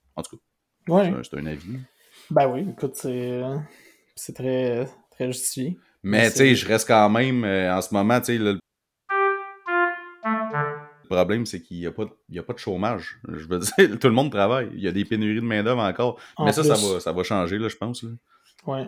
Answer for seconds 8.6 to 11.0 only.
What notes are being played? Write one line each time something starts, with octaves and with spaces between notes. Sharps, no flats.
G4
F4
A3
D3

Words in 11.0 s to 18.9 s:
problème c'est qu'il y a pas de, il y a pas de chômage. Je veux dire, tout le monde travaille. Il y a des pénuries de main d'œuvre encore. En Mais ça, ça va, ça va changer là, je pense. Là. Ouais.